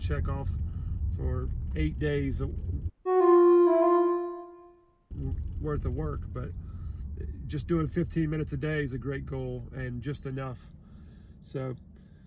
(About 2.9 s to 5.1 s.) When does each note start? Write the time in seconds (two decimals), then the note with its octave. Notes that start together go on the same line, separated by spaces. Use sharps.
3.05 F#4
3.20 F4
3.67 E4
3.82 F4